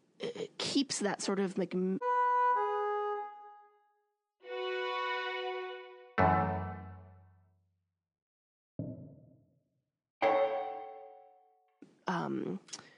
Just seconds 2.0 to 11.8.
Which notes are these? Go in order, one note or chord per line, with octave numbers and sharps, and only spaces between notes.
B4
G#4
F#4 B4
F#2 E3 A3
A4 C#5 F#5 G5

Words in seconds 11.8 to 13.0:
um,